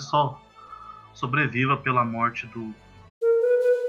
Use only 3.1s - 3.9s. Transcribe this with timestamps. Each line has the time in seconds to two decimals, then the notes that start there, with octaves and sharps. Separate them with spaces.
3.22 A#4
3.41 B4
3.61 B4